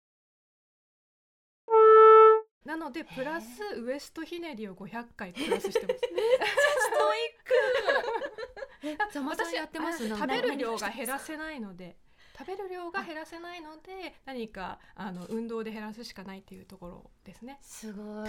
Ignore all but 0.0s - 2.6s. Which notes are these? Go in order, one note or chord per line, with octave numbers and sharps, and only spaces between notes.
A4